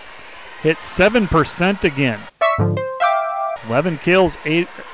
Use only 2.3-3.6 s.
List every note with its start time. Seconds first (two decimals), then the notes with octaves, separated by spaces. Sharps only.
2.41 D5 E5 C#6 E6 B6
2.58 G#2 D3 F3
2.77 C5
3.00 E5 F5 G5 D6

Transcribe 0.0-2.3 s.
hit 7% again.